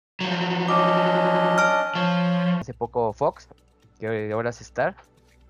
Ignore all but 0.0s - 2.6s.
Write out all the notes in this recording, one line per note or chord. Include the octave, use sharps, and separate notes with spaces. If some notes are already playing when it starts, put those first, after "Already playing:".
F3 F#3
C#4 D4 D#5 D6
A5 F6
F3 C#5